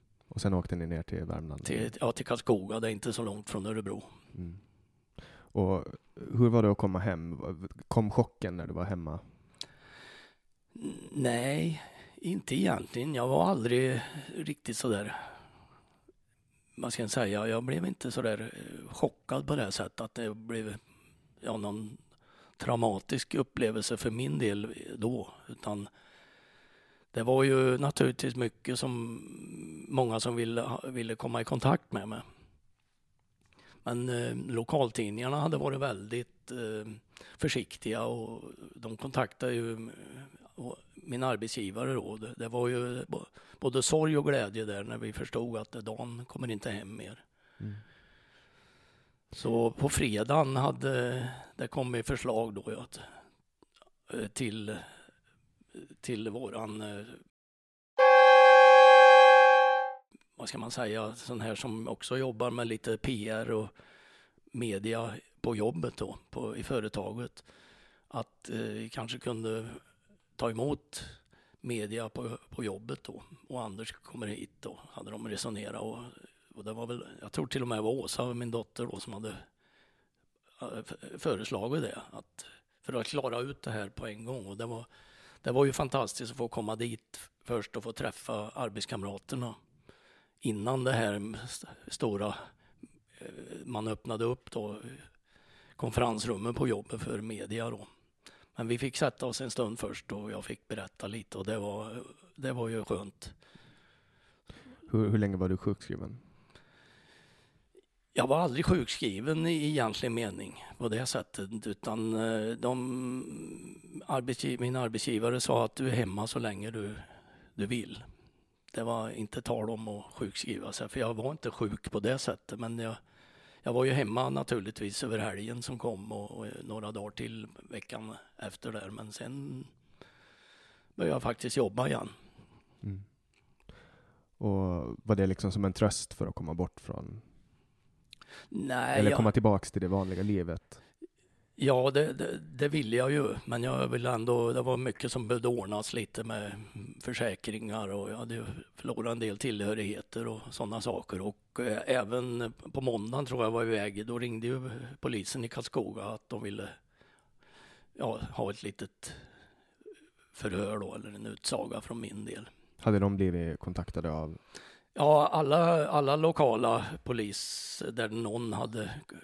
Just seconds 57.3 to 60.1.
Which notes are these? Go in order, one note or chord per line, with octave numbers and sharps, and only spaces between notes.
C5 C#5 G5 G#5